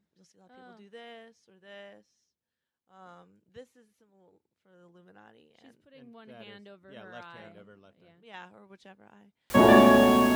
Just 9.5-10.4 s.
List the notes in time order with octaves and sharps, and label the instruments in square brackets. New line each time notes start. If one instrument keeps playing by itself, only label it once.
[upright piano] C#2 B2 A3 C#4 F#4 [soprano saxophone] C#5
[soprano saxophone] D5
C#5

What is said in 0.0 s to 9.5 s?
you'll see a lot of people Oh. do this or this. Um, this is a symbol for the Illuminati. She's and- putting And one that hand is- over yeah, her left eye. hand over left yeah. eye. yeah, or whichever eye.